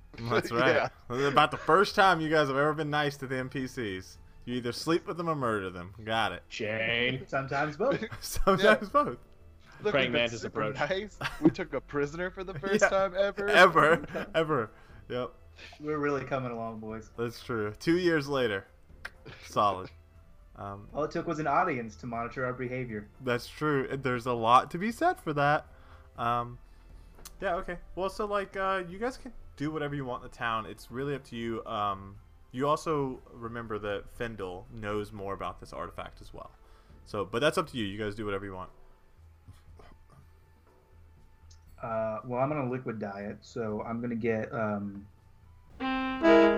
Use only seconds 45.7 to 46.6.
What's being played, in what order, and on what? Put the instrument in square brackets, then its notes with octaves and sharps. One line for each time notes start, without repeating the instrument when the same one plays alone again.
[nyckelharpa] C4
[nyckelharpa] G#3 A#4 [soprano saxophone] E4